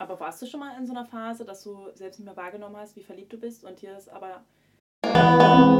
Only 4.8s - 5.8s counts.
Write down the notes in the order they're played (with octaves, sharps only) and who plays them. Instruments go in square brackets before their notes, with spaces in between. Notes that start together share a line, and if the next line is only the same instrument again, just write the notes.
[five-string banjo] A#3
[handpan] E3 [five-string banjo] B3
[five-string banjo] B3
[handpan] G#3 C4